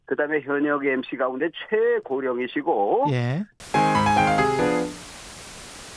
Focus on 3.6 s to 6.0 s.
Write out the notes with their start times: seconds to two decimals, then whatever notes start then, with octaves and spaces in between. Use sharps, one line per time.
3.74 D#3 G#3 C4 G#5
3.95 G#2 B5
4.06 G#5
4.16 D#3 G#3 C4 G5
4.27 F5
4.38 C3 G#4
4.59 F3 B3 D4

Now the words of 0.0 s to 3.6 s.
그 다음에 현역 MC 가운데 최고령이시고, 예.